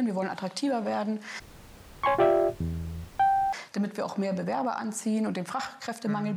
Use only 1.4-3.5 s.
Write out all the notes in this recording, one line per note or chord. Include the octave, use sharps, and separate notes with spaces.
C#5 G#5 C6 C#6
F4 G4 D5 E5
E2
G5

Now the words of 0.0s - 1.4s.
wir wollen attraktiver werden,